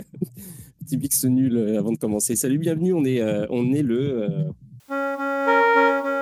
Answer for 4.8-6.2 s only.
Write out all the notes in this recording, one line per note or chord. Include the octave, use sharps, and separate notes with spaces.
C#4
C#4
A#4
C#4
C#4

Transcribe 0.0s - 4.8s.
petit mix nul euh, avant de commencer. Salut, bienvenue. On est, euh, on est le,